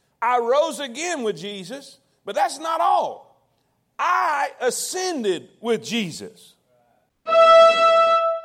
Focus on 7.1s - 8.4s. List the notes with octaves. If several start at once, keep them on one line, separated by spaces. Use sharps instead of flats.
E5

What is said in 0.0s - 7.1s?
I rose again with Jesus. But that's not all. I ascended with Jesus.